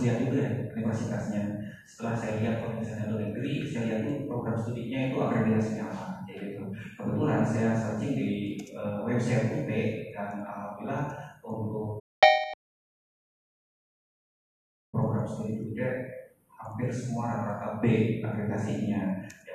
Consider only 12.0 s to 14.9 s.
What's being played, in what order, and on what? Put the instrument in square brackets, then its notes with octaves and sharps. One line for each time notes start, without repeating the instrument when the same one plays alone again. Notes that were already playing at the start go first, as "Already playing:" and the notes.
[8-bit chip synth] D#5 F#5 G5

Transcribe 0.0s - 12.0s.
lihat juga ya universitasnya. Setelah saya lihat kalau misalnya di negeri saya lihat itu program studinya itu akreditasinya apa ya gitu. Kebetulan saya searching di uh, website UP dan alhamdulillah untuk